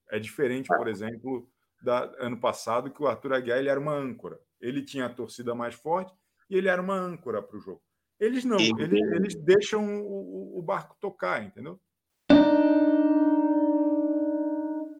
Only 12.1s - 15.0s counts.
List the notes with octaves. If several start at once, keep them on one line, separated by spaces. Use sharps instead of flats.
D4 D#4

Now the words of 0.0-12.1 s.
É diferente, por exemplo, da ano passado, que o Arthur Aguiar ele era uma âncora. Ele tinha a torcida mais forte e ele era uma âncora para o jogo. Eles não, eles, eles deixam o, o, barco tocar, entendeu?